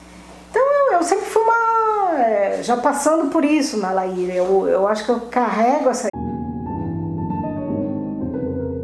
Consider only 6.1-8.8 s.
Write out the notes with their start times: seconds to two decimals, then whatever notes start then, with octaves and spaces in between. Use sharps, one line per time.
6.13 E1 D#2 C#3 F#3 G#5
6.65 A1 G2 E3 A5
7.17 F#1 F#2 D3 A5
7.30 A5
7.43 D#5
7.56 C#5
7.69 G#2 D#3 G3 C4
8.20 F1 F2 C#3 C5
8.34 B4
8.46 B4
8.59 A#4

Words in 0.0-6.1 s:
Então eu, eu sempre fui uma. é, já passando por isso na Laíra, eu, eu acho que eu carrego essa.